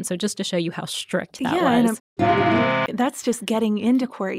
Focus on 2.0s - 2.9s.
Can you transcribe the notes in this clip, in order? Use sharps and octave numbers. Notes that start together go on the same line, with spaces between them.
C3 E3 G#3 F4
G4
F4
E4
A#3
C4